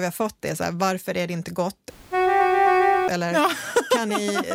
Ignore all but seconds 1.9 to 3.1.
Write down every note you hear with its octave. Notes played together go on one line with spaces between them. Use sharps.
F#4
G4
F#4
G4
F#4
G4
F#4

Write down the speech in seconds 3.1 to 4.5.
Eller Ja. kan ni,